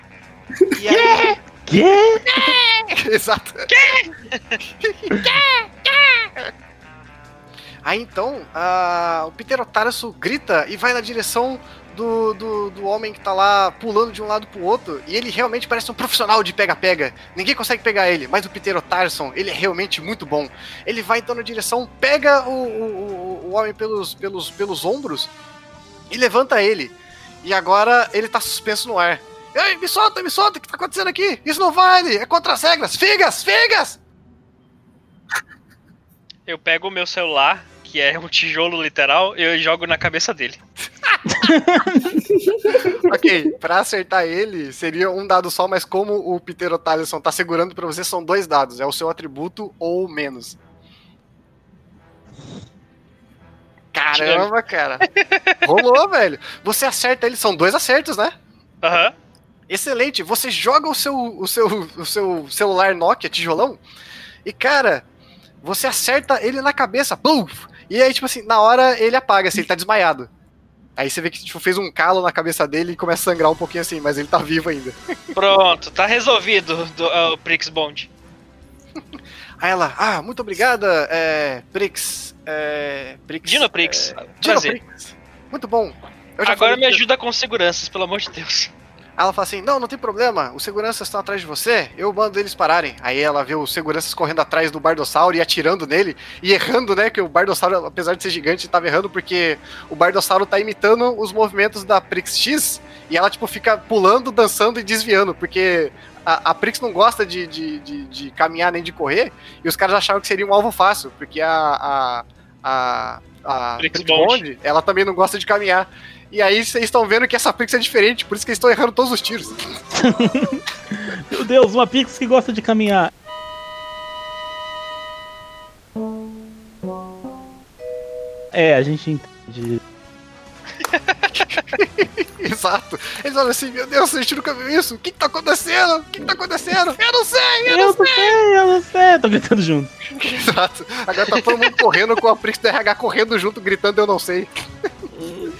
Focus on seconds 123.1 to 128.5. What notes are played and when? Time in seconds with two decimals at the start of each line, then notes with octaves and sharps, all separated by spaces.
123.24 D#5 B5
125.96 A3
126.83 F#3
127.24 C4
127.79 B4 D#5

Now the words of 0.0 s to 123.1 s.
E aí. Quê? Exato. Aí então, a- o Pterotarso grita e vai na direção do, do, do homem que tá lá pulando de um lado pro outro. E ele realmente parece um profissional de pega-pega. Ninguém consegue pegar ele, mas o Pterotarson, ele é realmente muito bom. Ele vai então na direção, pega o, o, o- o homem pelos, pelos, pelos ombros e levanta ele. E agora ele tá suspenso no ar. Ei, me solta, me solta, o que tá acontecendo aqui? Isso não vale, é contra as regras. Figas, figas! Eu pego o meu celular, que é um tijolo literal, e eu jogo na cabeça dele. ok, pra acertar ele, seria um dado só, mas como o Peter Talisson tá segurando pra você, são dois dados. É o seu atributo ou menos. Caramba, cara. Rolou, velho. Você acerta ele, são dois acertos, né? Aham. Excelente. Você joga o seu, o seu, o seu celular Nokia tijolão e, cara, você acerta ele na cabeça. Pum! E aí, tipo assim, na hora ele apaga, assim, ele tá desmaiado. Aí você vê que tipo, fez um calo na cabeça dele e começa a sangrar um pouquinho assim, mas ele tá vivo ainda. Pronto, tá resolvido do, uh, o Prix Bond. Aí ela, ah, muito obrigada, é, Prix. É, Prix Dino Prix, É, Dino. Prix. Muito bom. Agora me ajuda com seguranças, pelo amor de Deus. Ela fala assim: Não, não tem problema, os seguranças estão atrás de você, eu mando eles pararem. Aí ela vê os seguranças correndo atrás do Bardossauro e atirando nele e errando, né? Que o Bardossauro, apesar de ser gigante, tava errando porque o Bardossauro tá imitando os movimentos da Prix X e ela, tipo, fica pulando, dançando e desviando, porque a, a Prix não gosta de, de, de, de caminhar nem de correr e os caras achavam que seria um alvo fácil, porque a. a, a a Prix. Bond, ela também não gosta de caminhar. E aí vocês estão vendo que essa Prix é diferente, por isso que eles estão errando todos os tiros. Meu Deus, uma Pix que gosta de caminhar.